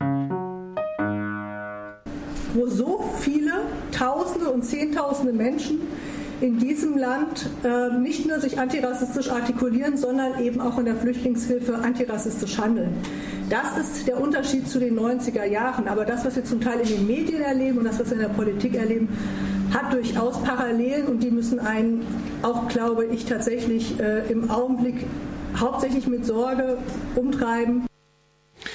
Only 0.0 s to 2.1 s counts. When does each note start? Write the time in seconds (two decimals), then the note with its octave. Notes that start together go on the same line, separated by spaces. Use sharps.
0.01 C#3
0.30 F#3
0.77 D#5
0.99 G#2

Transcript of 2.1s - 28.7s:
wo so viele Tausende und Zehntausende Menschen in diesem Land äh, nicht nur sich antirassistisch artikulieren, sondern eben auch in der Flüchtlingshilfe antirassistisch handeln. Das ist der Unterschied zu den 90er Jahren. Aber das, was wir zum Teil in den Medien erleben und das, was wir in der Politik erleben, hat durchaus Parallelen und die müssen einen auch, glaube ich, tatsächlich äh, im Augenblick hauptsächlich mit Sorge umtreiben.